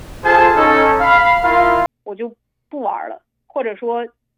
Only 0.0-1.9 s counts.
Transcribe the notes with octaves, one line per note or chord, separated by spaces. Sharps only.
F4 G#4 A4 C5 G#5 A5
C#4 D#4 A4
F5 B5
E4 F4 A#4 F5